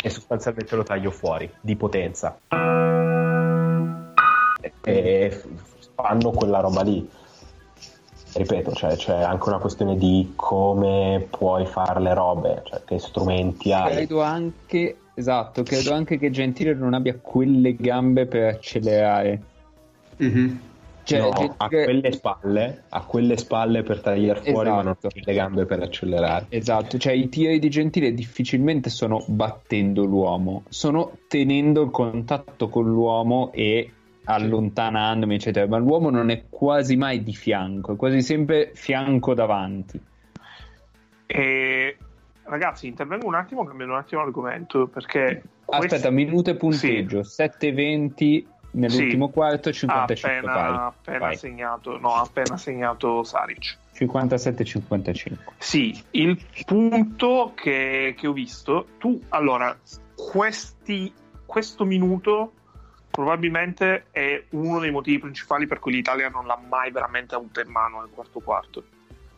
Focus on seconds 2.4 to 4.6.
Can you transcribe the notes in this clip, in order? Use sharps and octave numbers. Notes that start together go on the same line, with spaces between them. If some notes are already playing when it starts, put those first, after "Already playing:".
E3 B3
D#6 F#6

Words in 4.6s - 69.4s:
E, e fanno quella roba lì. Ripeto cioè, c'è anche una questione di come puoi fare le robe cioè che strumenti hai. Credo anche, esatto, credo anche che Gentile non abbia quelle gambe per accelerare. Mhm. Cioè, No, Gentile- a quelle spalle a quelle spalle per tagliare fuori ma non Esatto. le gambe per accelerare Esatto, cioè i tiri di Gentile difficilmente sono battendo l'uomo, sono tenendo il contatto con l'uomo e allontanandomi, eccetera. Ma l'uomo non è quasi mai di fianco, è quasi sempre fianco davanti. E ragazzi, intervengo un attimo, cambiando un attimo argomento perché Aspetta, questo- minuto e punteggio, 7-20 nell'ultimo Sì. quarto, ha 55 appena, pari. appena Vai. segnato, no, appena segnato Saric. 57-55. Sì, il punto che, che ho visto, tu allora, questi, questo minuto probabilmente è uno dei motivi principali per cui l'Italia non l'ha mai veramente avuta in mano nel quarto quarto.